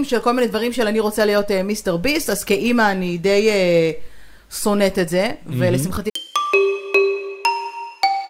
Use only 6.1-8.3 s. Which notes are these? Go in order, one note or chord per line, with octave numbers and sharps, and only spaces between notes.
G7
D6
G4
G4
A#5
G5